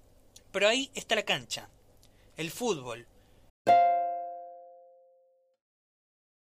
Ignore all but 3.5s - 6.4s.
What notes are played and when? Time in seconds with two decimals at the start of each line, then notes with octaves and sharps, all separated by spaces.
3.67 C5 F5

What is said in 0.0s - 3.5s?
Pero ahí está la cancha, el fútbol,